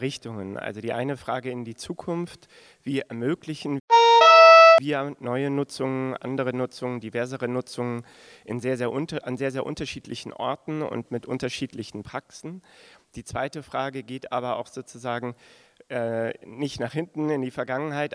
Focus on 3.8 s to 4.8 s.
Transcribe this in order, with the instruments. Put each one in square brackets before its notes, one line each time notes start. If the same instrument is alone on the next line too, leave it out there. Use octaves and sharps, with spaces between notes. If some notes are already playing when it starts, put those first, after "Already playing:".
[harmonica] A#4
E5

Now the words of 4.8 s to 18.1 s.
wir neue Nutzungen, andere Nutzungen, diversere Nutzungen in sehr, sehr unter, an sehr, sehr unterschiedlichen Orten und mit unterschiedlichen Praxen. Die zweite Frage geht aber auch sozusagen, äh, nicht nach hinten in die Vergangenheit,